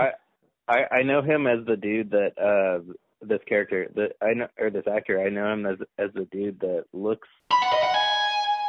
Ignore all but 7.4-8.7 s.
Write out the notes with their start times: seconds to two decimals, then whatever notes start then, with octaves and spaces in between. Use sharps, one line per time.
7.51 B5
7.62 F#5
7.73 D#5
7.83 F#5
7.94 G#5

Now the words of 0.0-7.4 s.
I, I I know him as the dude that uh this character that I know or this actor I know him as as the dude that looks